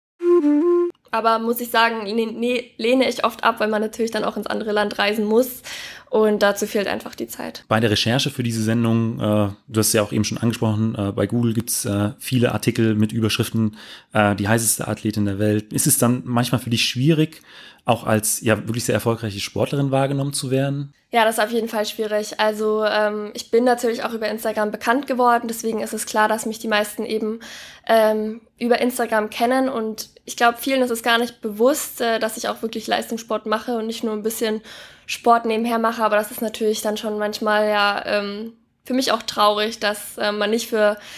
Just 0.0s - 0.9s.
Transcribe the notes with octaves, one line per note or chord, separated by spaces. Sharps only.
F4
D4
F4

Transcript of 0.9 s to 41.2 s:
Aber muss ich sagen, nee, lehne ich oft ab, weil man natürlich dann auch ins andere Land reisen muss. Und dazu fehlt einfach die Zeit. Bei der Recherche für diese Sendung, äh, du hast ja auch eben schon angesprochen, äh, bei Google gibt's äh, viele Artikel mit Überschriften, äh, die heißeste Athletin der Welt. Ist es dann manchmal für dich schwierig, auch als ja wirklich sehr erfolgreiche Sportlerin wahrgenommen zu werden? Ja, das ist auf jeden Fall schwierig. Also ähm, ich bin natürlich auch über Instagram bekannt geworden, deswegen ist es klar, dass mich die meisten eben ähm, über Instagram kennen und ich glaube, vielen ist es gar nicht bewusst, äh, dass ich auch wirklich Leistungssport mache und nicht nur ein bisschen Sport nebenher mache, aber das ist natürlich dann schon manchmal ja ähm, für mich auch traurig, dass äh, man nicht für